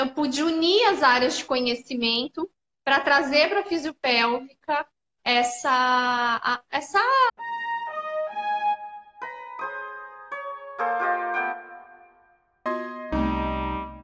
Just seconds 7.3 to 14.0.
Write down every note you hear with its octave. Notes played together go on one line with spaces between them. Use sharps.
A#5
D#5
G#5
B4 A#5
G#4 C5 D#6
C#5
A#3 G#4 A4 C5
F4 G4 D#5
A3 B3 F#5 G5
B3 F4 F#4 D#5 C6 G#6
C2 G3 A3 B3 C4 D#4